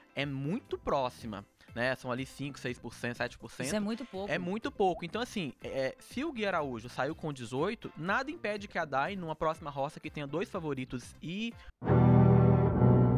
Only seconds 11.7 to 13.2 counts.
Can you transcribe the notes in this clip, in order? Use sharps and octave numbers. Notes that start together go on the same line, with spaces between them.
E2 B2 G3
F#1 C2 B2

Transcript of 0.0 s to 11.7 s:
é muito próxima. Né? São ali 5, 6%, 7%. Isso é muito pouco. É muito pouco. Então, assim, é, se o Gui Araújo saiu com 18, nada impede que a Dai, numa próxima roça que tenha dois favoritos e,